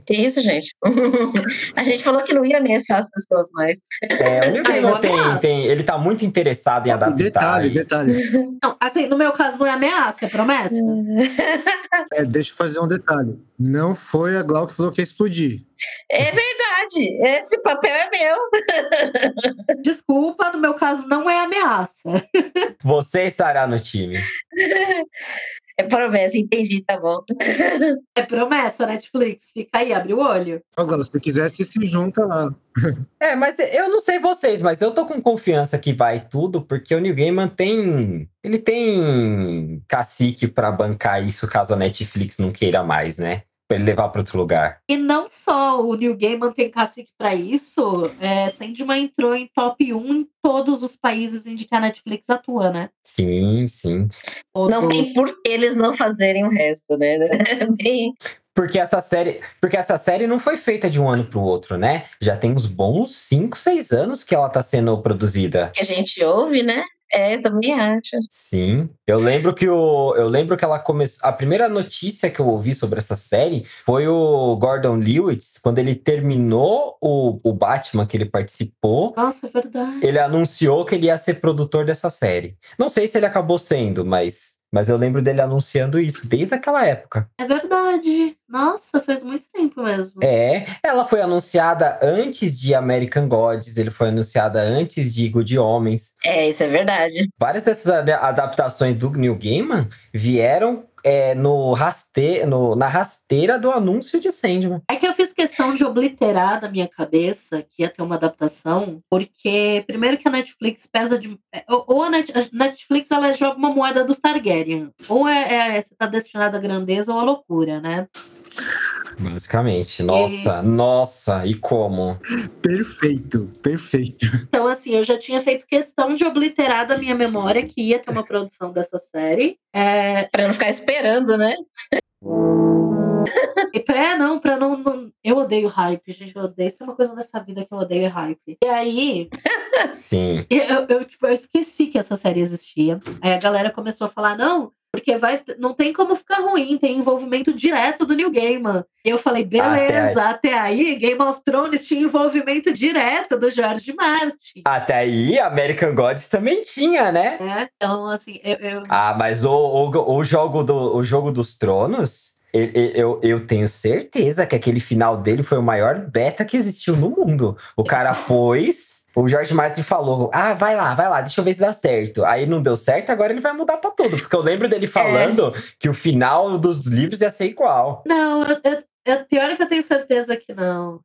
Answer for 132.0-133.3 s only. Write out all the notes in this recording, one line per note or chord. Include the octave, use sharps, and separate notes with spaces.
G2 E3 A3
A2 E3 G#3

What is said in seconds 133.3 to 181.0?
e pra, não, pra não, não- Eu odeio hype, gente. Eu odeio. Isso é uma coisa nessa vida que eu odeio é hype. E aí, Sim. Eu, eu, tipo, eu esqueci que essa série existia. Aí a galera começou a falar, não, porque vai, não tem como ficar ruim, tem envolvimento direto do New Gaiman. E eu falei, beleza, até aí, Game of Thrones tinha envolvimento direto do George Martin. Até aí, American Gods também tinha, né? né? Então, assim, eu, eu- Ah, mas o, o, o jogo, do, o jogo dos Tronos, eu, eu, eu tenho certeza que aquele final dele foi o maior beta que existiu no mundo. O cara pôs. O George Martin falou: Ah, vai lá, vai lá, deixa eu ver se dá certo. Aí não deu certo, agora ele vai mudar pra tudo. Porque eu lembro dele falando que o final dos livros ia ser igual. Não, eu, eu, eu- pior é que eu tenho certeza que não.